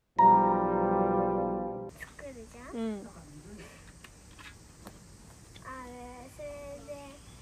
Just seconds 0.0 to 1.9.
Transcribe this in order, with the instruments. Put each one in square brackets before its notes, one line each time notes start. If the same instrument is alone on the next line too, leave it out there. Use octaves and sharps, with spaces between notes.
[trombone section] B1 F3 G3 [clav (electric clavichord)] A#5